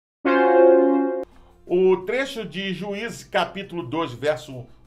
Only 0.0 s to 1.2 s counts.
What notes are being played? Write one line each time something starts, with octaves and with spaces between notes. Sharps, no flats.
C#4 F4 F#4 C5